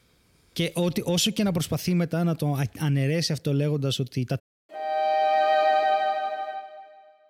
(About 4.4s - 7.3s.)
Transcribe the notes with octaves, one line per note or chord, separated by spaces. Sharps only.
D#5 G5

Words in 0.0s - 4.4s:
Και ότι όσο και να προσπαθεί μετά να το α- αναιρέσει αυτό λέγοντας ότι τα